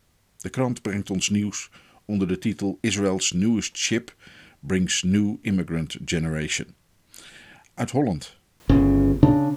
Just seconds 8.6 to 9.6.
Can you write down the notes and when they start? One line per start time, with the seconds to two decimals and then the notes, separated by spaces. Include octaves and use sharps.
8.69 G1 C#3
9.23 C#3 D4